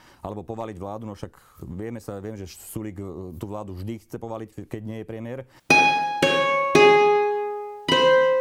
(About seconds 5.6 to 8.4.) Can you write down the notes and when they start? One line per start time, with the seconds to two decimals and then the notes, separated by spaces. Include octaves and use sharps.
5.70 G#5
6.22 C#5
6.75 G#4
7.88 C5 B5